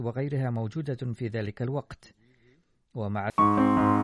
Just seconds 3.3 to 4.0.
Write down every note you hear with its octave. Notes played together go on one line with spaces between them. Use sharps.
G#2 C#6
C4
G#2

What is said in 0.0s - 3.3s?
وغيرها موجودة في ذلك الوقت. ومع